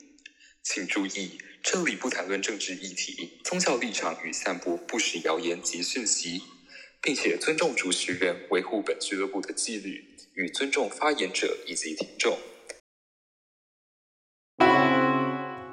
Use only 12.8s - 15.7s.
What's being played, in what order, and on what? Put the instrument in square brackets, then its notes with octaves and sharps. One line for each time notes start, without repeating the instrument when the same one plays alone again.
[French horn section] C#3 C4 [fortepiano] E4 F#4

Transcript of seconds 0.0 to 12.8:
请注意，这里不谈论政治议题、宗教立场与散布不实谣言及讯息，并且尊重主持人，维护本俱乐部的纪律。与尊重发言者以及听众，